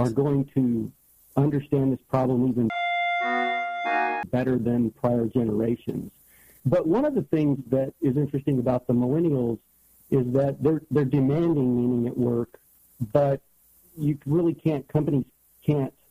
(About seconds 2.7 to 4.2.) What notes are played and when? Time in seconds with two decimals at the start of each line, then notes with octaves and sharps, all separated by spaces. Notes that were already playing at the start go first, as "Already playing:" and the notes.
Already playing: F5
3.21 B3 F#4
3.85 A#3 D#4 F#4 G#5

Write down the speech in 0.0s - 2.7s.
are going to understand this problem even